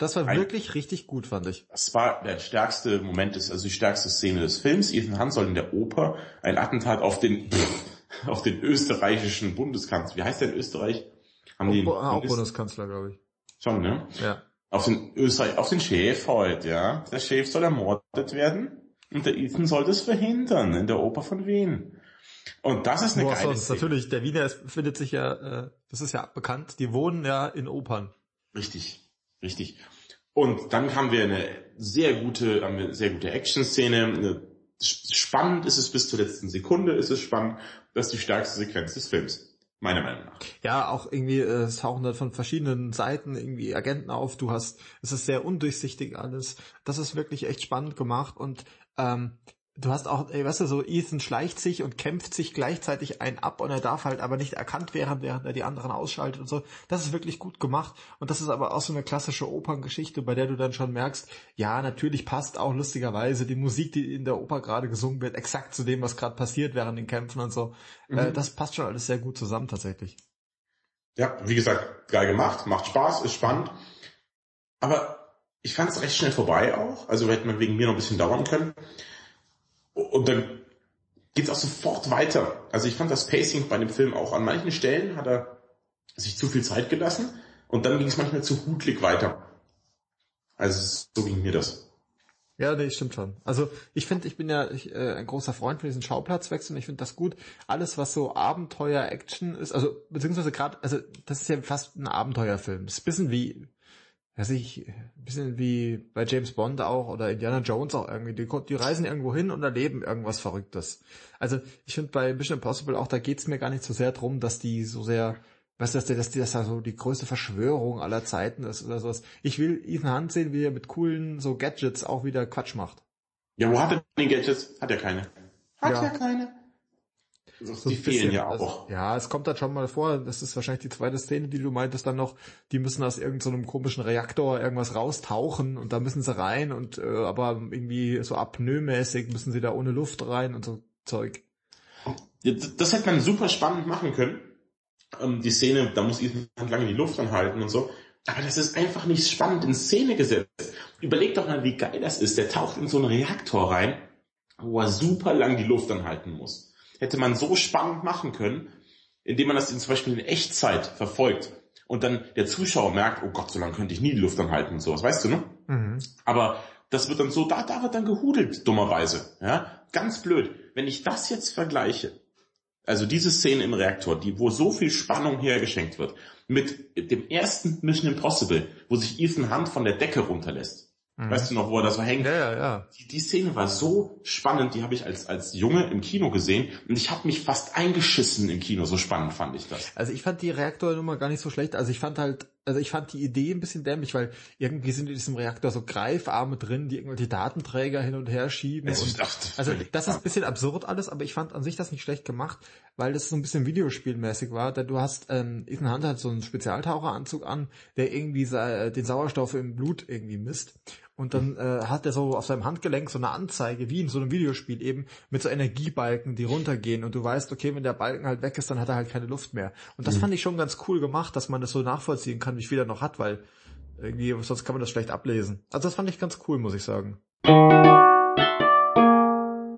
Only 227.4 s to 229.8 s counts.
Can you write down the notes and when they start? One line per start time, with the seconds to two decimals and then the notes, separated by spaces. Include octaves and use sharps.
227.44 D#3 D#5 B5 C#6
227.70 F#4
227.84 F#4 D5
228.37 E5 F#5 A5 C6
228.60 D5
228.96 A#3 G#4